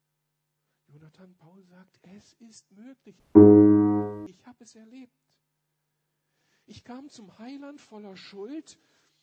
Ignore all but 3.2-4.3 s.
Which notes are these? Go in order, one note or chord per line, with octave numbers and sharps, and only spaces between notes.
G#2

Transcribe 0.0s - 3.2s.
Jonathan Paul sagt, es ist möglich,